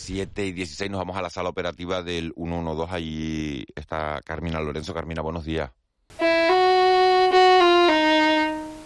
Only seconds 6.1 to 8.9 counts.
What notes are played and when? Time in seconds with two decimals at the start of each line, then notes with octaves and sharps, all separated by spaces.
6.20 E4
6.49 F#4
7.32 F#4
7.60 F4
7.89 D#4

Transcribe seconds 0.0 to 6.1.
7 y 16 nos vamos a la sala operativa del 112. Allí está Carmina Lorenzo. Carmina, buenos días.